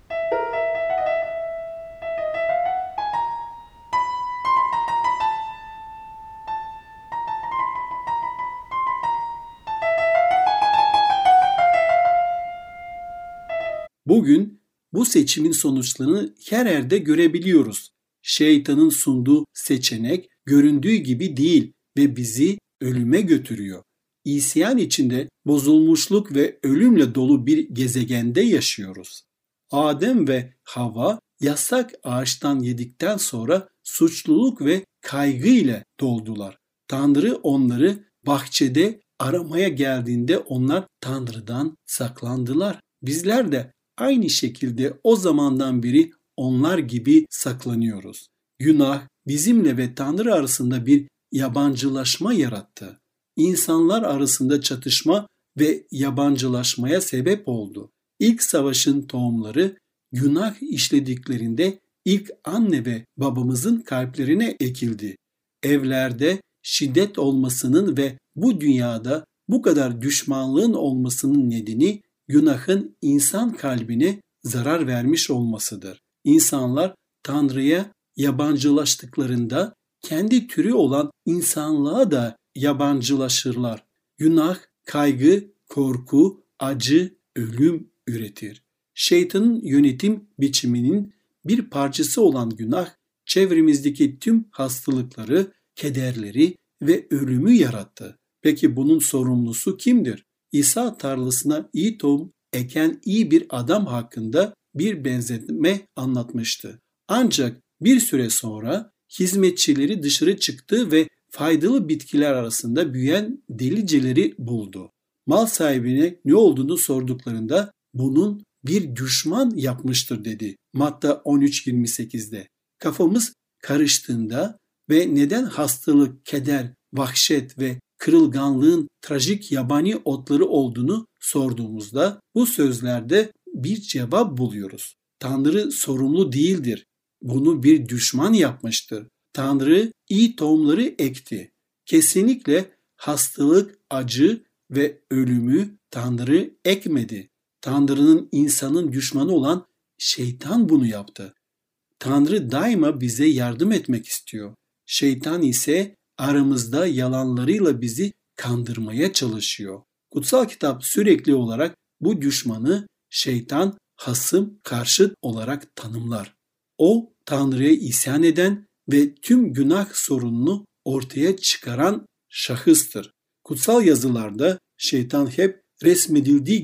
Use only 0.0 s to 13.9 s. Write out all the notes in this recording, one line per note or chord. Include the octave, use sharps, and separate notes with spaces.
E5
A#4
E5
E5
F#5
D#5
E5
E5
E5
D#5
E5
F5
F#5
G#5
A#5
B5
C6
B5
A#5
A#5
B5
A5
A5
A#5
A5
A#5
C6
B5
B5
B5
A#5
B5
B5
C6
B5
A#5
A5
E5
E5
F5
F#5
G#5
G#5
A5
G#5
G#5
G5
F#5
G5
F5
E5
F5
F5
E5
E5
D#5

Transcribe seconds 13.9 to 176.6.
Bugün bu seçimin sonuçlarını her yerde görebiliyoruz. Şeytanın sunduğu seçenek göründüğü gibi değil ve bizi ölüme götürüyor. İsyan içinde bozulmuşluk ve ölümle dolu bir gezegende yaşıyoruz. Adem ve Hava yasak ağaçtan yedikten sonra suçluluk ve kaygı ile doldular. Tanrı onları bahçede aramaya geldiğinde onlar Tanrı'dan saklandılar. Bizler de aynı şekilde o zamandan beri onlar gibi saklanıyoruz. Günah bizimle ve Tanrı arasında bir yabancılaşma yarattı. İnsanlar arasında çatışma ve yabancılaşmaya sebep oldu. İlk savaşın tohumları günah işlediklerinde ilk anne ve babamızın kalplerine ekildi. Evlerde şiddet olmasının ve bu dünyada bu kadar düşmanlığın olmasının nedeni günahın insan kalbine zarar vermiş olmasıdır. İnsanlar Tanrı'ya yabancılaştıklarında kendi türü olan insanlığa da yabancılaşırlar. Günah, kaygı, korku, acı, ölüm üretir. Şeytanın yönetim biçiminin bir parçası olan günah, çevremizdeki tüm hastalıkları, kederleri ve ölümü yarattı. Peki bunun sorumlusu kimdir? İsa tarlasına iyi tohum eken iyi bir adam hakkında bir benzetme anlatmıştı. Ancak bir süre sonra hizmetçileri dışarı çıktı ve faydalı bitkiler arasında büyüyen deliceleri buldu. Mal sahibine ne olduğunu sorduklarında bunun bir düşman yapmıştır dedi. Matta 13.28'de. Kafamız karıştığında ve neden hastalık, keder, vahşet ve kırılganlığın trajik yabani otları olduğunu sorduğumuzda bu sözlerde bir cevap buluyoruz. Tanrı sorumlu değildir bunu bir düşman yapmıştır. Tanrı iyi tohumları ekti. Kesinlikle hastalık, acı ve ölümü Tanrı ekmedi. Tanrı'nın insanın düşmanı olan şeytan bunu yaptı. Tanrı daima bize yardım etmek istiyor. Şeytan ise aramızda yalanlarıyla bizi kandırmaya çalışıyor. Kutsal kitap sürekli olarak bu düşmanı şeytan, hasım, karşıt olarak tanımlar. O Tanrı'ya isyan eden ve tüm günah sorununu ortaya çıkaran şahıstır. Kutsal yazılarda şeytan hep resmedildiği